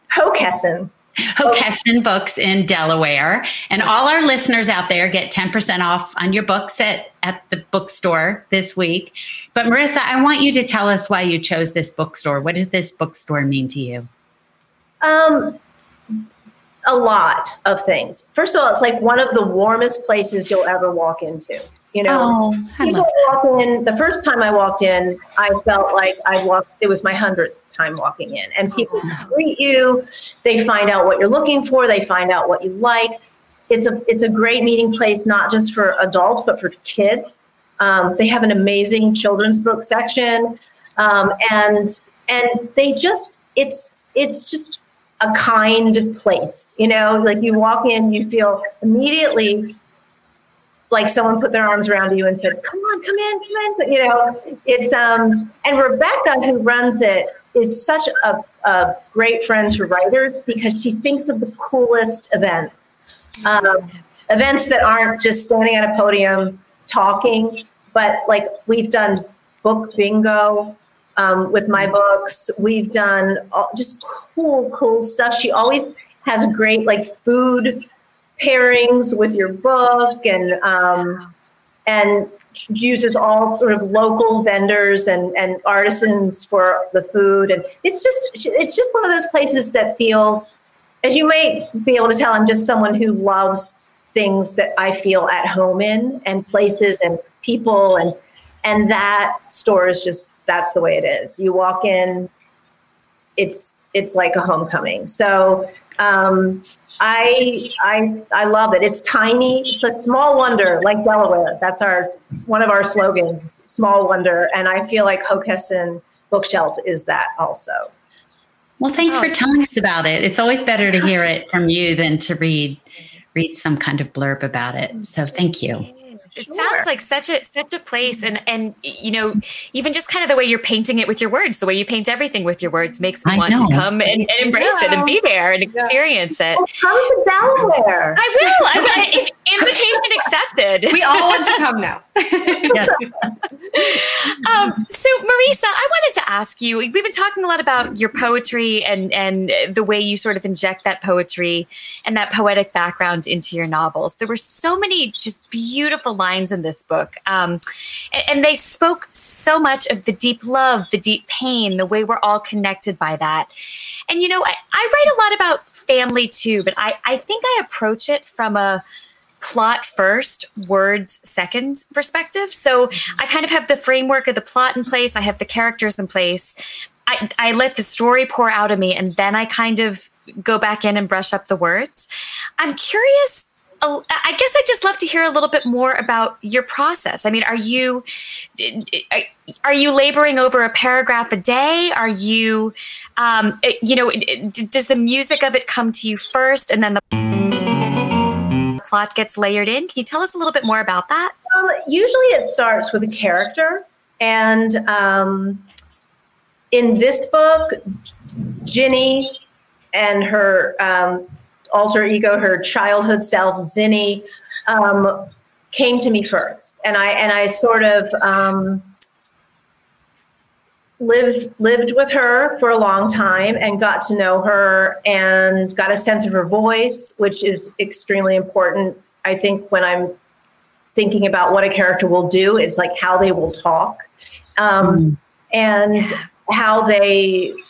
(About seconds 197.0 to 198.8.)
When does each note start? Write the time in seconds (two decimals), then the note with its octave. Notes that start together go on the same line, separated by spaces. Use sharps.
197.12 A2
197.32 G3
197.52 F#3 B3 B4
197.67 A#3 A#4
197.72 C#3
197.81 A3 A4
197.92 F#3 B3 B4
198.11 F2 A#3 A#4
198.31 F2
198.51 C3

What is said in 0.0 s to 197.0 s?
Hockessin. Hockessin Books in Delaware. And all our listeners out there get 10% off on your books at, at the bookstore this week. But Marisa, I want you to tell us why you chose this bookstore. What does this bookstore mean to you? Um, a lot of things. First of all, it's like one of the warmest places you'll ever walk into. You know, Oh, people walk in. The first time I walked in, I felt like I walked. It was my hundredth time walking in, and people just greet you. They find out what you're looking for. They find out what you like. It's a it's a great meeting place, not just for adults but for kids. Um, they have an amazing children's book section, um, and and they just it's it's just a kind place. You know, like you walk in, you feel immediately like someone put their arms around you and said, "Come on, come in, come in." But, you know, it's um and Rebecca who runs it is such a, a great friend to writers because she thinks of the coolest events, um, events that aren't just standing at a podium talking, but like we've done book bingo. Um, with my books, we've done all, just cool, cool stuff. She always has great like food pairings with your book and um, and uses all sort of local vendors and, and artisans for the food. And it's just it's just one of those places that feels as you may be able to tell i'm just someone who loves things that i feel at home in and places and people and and that store is just that's the way it is you walk in it's it's like a homecoming so um, I I I love it. It's tiny. It's a small wonder, like Delaware. That's our one of our slogans, small wonder. And I feel like Hockessin Bookshelf is that also. Well, thanks Oh. for telling us about it. It's always better to hear it from you than to read read some kind of blurb about it. So thank you. It Sure. sounds like such a such a place, and and you know, even just kind of the way you're painting it with your words, the way you paint everything with your words, makes me I want know. to come and, and embrace it and be there and experience it. Oh, come to Delaware. I will. I, I, invitation accepted. We all want to come now. Yes. Um, so, Marisa, I wanted to ask you. We've been talking a lot about your poetry and and the way you sort of inject that poetry and that poetic background into your novels. There were so many just beautiful lines in this book, um, and, and they spoke so much of the deep love, the deep pain, the way we're all connected by that. And you know, I, I write a lot about family too, but I I think I approach it from a plot first, words second perspective. So I kind of have the framework of the plot in place, I have the characters in place. I, I let the story pour out of me, and then I kind of go back in and brush up the words. I'm curious. I guess I'd just love to hear a little bit more about your process. I mean, are you are you laboring over a paragraph a day? Are you, um, you know, does the music of it come to you first, and then the